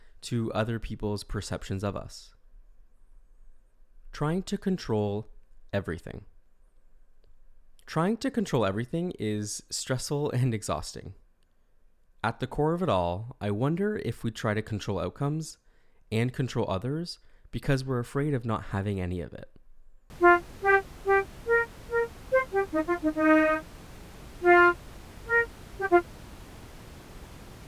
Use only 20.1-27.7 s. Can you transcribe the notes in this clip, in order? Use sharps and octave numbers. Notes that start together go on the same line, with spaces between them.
F4
G4
G4
A#4
A#4
C5
G4
D#4
F4
D#4
D#4
F4
A#4
G4
F4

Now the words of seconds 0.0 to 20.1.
to other people's perceptions of us. Trying to control everything. Trying to control everything is stressful and exhausting. At the core of it all, I wonder if we try to control outcomes and control others because we're afraid of not having any of it.